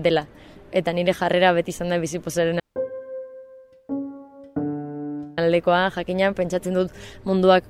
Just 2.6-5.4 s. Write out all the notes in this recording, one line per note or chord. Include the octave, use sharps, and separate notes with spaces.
C5
C#4
D3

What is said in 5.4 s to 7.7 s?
aldekoa, jakina pentsatzen dut munduak